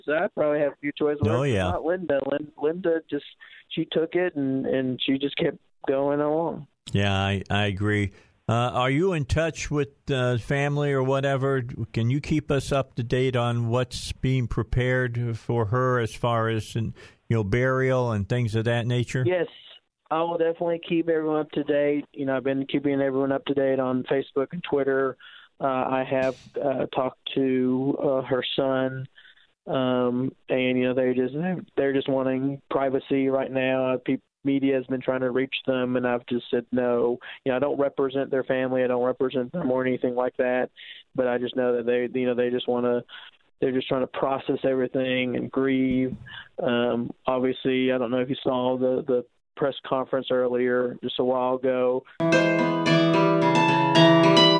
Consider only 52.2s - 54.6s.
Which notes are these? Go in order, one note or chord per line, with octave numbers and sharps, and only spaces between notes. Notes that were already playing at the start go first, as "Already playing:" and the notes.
Already playing: E3
G#3 C5
B3
E3 D5
G3
C#3
A5
C#3
E3 A#5
G3
B5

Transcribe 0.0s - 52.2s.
I probably have a few choice words. Oh, yeah. Not Linda. Lin, Linda just she took it and and she just kept going along. Yeah, I, I agree. Uh, are you in touch with uh, family or whatever? Can you keep us up to date on what's being prepared for her as far as and you know burial and things of that nature? Yes, I will definitely keep everyone up to date. You know, I've been keeping everyone up to date on Facebook and Twitter. Uh, I have uh, talked to uh, her son, um, and you know they just they're just wanting privacy right now. Uh, media has been trying to reach them, and I've just said no. You know, I don't represent their family. I don't represent them or anything like that. But I just know that they, you know, they just want to they're just trying to process everything and grieve. Um, obviously, I don't know if you saw the the press conference earlier just a while ago.